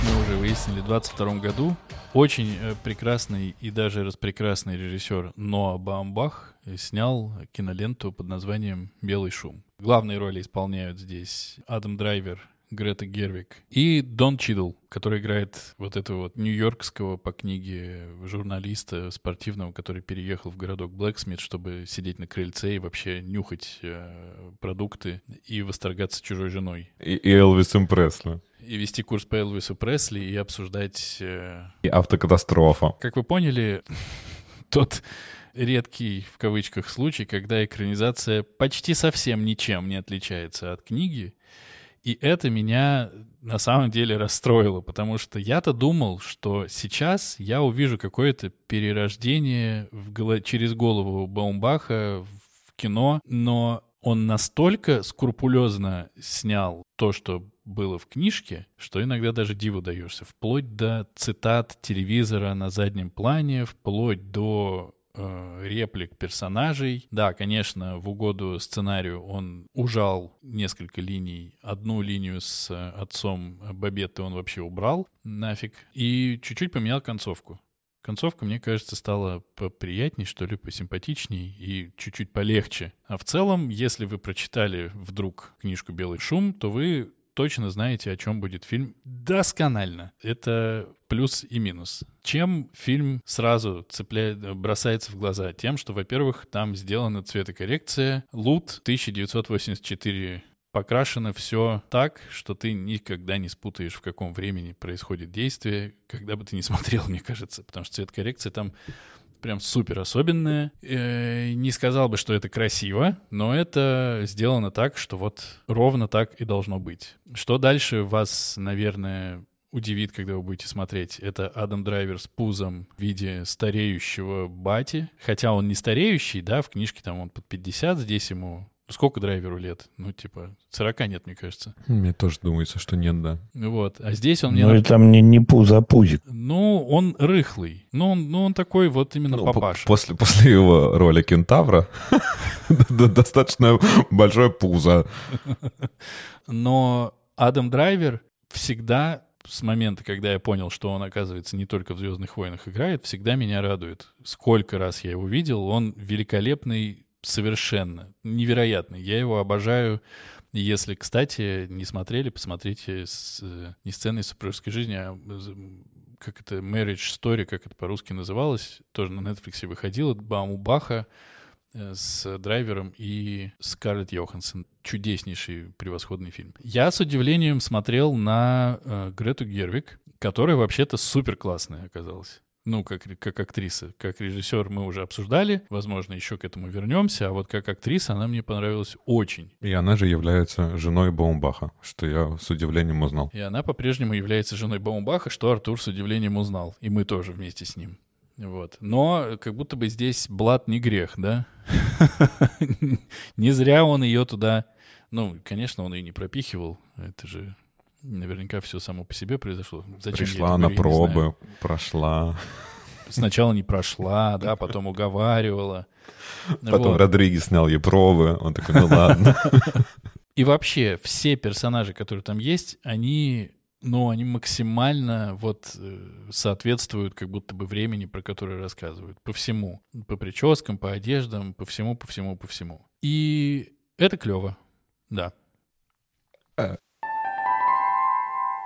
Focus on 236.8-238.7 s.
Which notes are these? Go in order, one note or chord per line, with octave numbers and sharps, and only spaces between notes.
A5
G5
A5
B5
B5
C6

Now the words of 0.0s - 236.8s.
мы уже выяснили, 22 году очень э, прекрасный и даже распрекрасный режиссер Ноа Баумбах снял киноленту под названием «Белый шум». Главные роли исполняют здесь Адам Драйвер Грета Гервиг. И Дон Чидл, который играет вот этого вот нью-йоркского по книге журналиста спортивного, который переехал в городок Блэксмит, чтобы сидеть на крыльце и вообще нюхать э, продукты и восторгаться чужой женой. И, и Элвисом Пресли. И вести курс по Элвису Пресли и обсуждать... Э... И автокатастрофа. Как вы поняли, тот редкий, в кавычках, случай, когда экранизация почти совсем ничем не отличается от книги, и это меня на самом деле расстроило, потому что я-то думал, что сейчас я увижу какое-то перерождение в голо... через голову Баумбаха в кино, но он настолько скрупулезно снял то, что было в книжке, что иногда даже диву даешься. Вплоть до цитат телевизора на заднем плане, вплоть до э, реплик персонажей. Да, конечно, в угоду сценарию он ужал несколько линий. Одну линию с отцом Бабетты он вообще убрал нафиг. И чуть-чуть поменял концовку. Концовка, мне кажется, стала поприятней, что ли, посимпатичней и чуть-чуть полегче. А в целом, если вы прочитали вдруг книжку «Белый шум», то вы точно знаете, о чем будет фильм досконально. Это плюс и минус. Чем фильм сразу цепляет, бросается в глаза? Тем, что, во-первых, там сделана цветокоррекция. Лут 1984 покрашено все так, что ты никогда не спутаешь, в каком времени происходит действие, когда бы ты ни смотрел, мне кажется, потому что цвет коррекции там прям супер особенная. Э, не сказал бы, что это красиво, но это сделано так, что вот ровно так и должно быть. Что дальше вас, наверное, удивит, когда вы будете смотреть. Это Адам Драйвер с пузом в виде стареющего бати. Хотя он не стареющий, да, в книжке там он под 50, здесь ему Сколько драйверу лет? Ну, типа, 40 нет, мне кажется. Мне тоже думается, что нет, да. Вот. А здесь он мне... Ну, и там не, не пузо, а пузик. Ну, он рыхлый. Ну, он, ну, он такой вот именно Ну, папаша. по- После, после его роли кентавра достаточно большое пузо. Но Адам Драйвер всегда с момента, когда я понял, что он, оказывается, не только в «Звездных войнах» играет, всегда меня радует. Сколько раз я его видел, он великолепный совершенно, невероятный. Я его обожаю. Если, кстати, не смотрели, посмотрите с, э, не сцены супружеской жизни, а как это, Marriage Story, как это по-русски называлось, тоже на Netflix выходило, Бауму Баха э, с драйвером и Скарлетт Йоханссон. Чудеснейший, превосходный фильм. Я с удивлением смотрел на э, Грету Гервик, которая вообще-то супер классная оказалась. Ну, как, как актриса. Как режиссер мы уже обсуждали. Возможно, еще к этому вернемся. А вот как актриса она мне понравилась очень. И она же является женой Баумбаха, что я с удивлением узнал. И она по-прежнему является женой Баумбаха, что Артур с удивлением узнал. И мы тоже вместе с ним. Вот. Но как будто бы здесь блат не грех, да? Не зря он ее туда... Ну, конечно, он ее не пропихивал. Это же наверняка все само по себе произошло. Зачем Пришла на говорю, пробы, прошла. Сначала не прошла, да, потом уговаривала. Потом Вот. Родригес снял ей пробы. Он такой, ну ладно. И вообще все персонажи, которые там есть, они, ну, они максимально вот э, соответствуют как будто бы времени, про которое рассказывают. По всему. По прическам, по одеждам, по всему, по всему, по всему. И это клево. Да. Э,